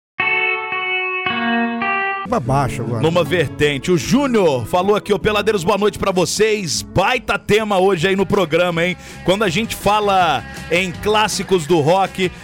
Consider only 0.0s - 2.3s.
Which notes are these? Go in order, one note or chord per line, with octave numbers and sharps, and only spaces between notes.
F#4 A4
F#4
A#3 F#4
G4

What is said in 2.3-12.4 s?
pra baixo agora. numa vertente. O Júnior falou aqui, ô Peladeiros, boa noite pra vocês. Baita tema hoje aí no programa, hein? Quando a gente fala em clássicos do rock,